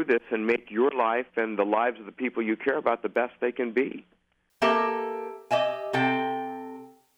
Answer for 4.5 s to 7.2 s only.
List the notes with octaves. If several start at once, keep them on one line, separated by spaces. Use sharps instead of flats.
A#3 G4 A4 A#4 E5
G4 D#5 E5 G#5
C3 A4 G5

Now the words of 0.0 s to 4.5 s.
this and make your life and the lives of the people you care about the best they can be.